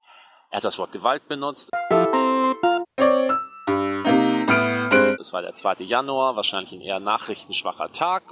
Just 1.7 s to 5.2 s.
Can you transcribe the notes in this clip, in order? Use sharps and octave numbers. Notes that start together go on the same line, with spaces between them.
F5
F3 E4 G4 A4 E5
C4 A#5
C6
F4 F5 A#5
C4 C#5 D5
E6
G2
C3 A#3 D#4
A2 B3 F6 D7
G2 G#3 C4 C5 F#6 D7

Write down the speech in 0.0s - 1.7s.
Er hat das Wort Gewalt benutzt.